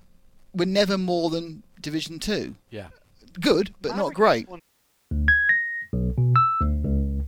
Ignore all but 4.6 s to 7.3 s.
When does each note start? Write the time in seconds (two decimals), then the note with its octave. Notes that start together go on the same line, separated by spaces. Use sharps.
5.11 D2
5.28 G#6
5.49 A#6
5.93 B1
6.18 B2
6.36 E6
6.61 D2
6.84 C#2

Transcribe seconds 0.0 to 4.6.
were never more than Division Two. Yeah. Good, but not great. is the one